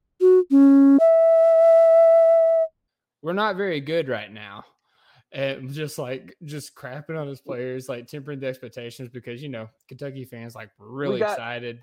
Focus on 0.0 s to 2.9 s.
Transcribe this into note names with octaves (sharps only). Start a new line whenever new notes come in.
F#4
C#4
E5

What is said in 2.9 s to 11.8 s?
"We're not very good right now," and just like just crapping on his players, like tempering the expectations because you know Kentucky fans like were really got- excited.